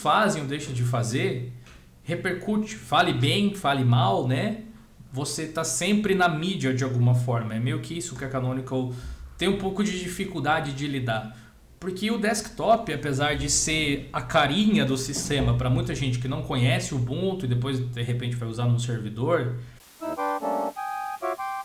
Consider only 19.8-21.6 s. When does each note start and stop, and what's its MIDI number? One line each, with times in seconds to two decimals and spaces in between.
20.02 20.13 39
20.02 20.13 63
20.02 20.13 64
20.02 20.13 88
20.18 20.37 62
20.18 20.37 71
20.18 20.37 79
20.18 20.37 84
20.18 20.37 86
20.42 20.69 55
20.42 20.69 57
20.42 20.69 58
20.42 20.69 61
20.42 20.69 62
20.42 20.69 69
20.77 21.15 79
20.77 21.15 80
20.77 21.15 87
21.23 21.33 65
21.23 21.33 66
21.23 21.33 73
21.23 21.33 76
21.23 21.33 77
21.23 21.33 86
21.39 21.61 79
21.39 21.61 84
21.39 21.61 86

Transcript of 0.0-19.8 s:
fazem ou deixam de fazer repercute, fale bem, fale mal, né? Você está sempre na mídia de alguma forma. É meio que isso que a Canonical tem um pouco de dificuldade de lidar. Porque o desktop, apesar de ser a carinha do sistema para muita gente que não conhece o Ubuntu e depois de repente vai usar no servidor,